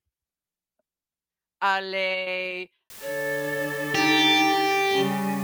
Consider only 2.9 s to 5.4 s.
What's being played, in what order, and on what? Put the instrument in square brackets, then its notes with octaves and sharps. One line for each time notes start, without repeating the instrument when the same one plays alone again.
[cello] D3 A4 [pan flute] C#5
[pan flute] D#4 [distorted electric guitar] G4
[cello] C#3 G3 [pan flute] G#5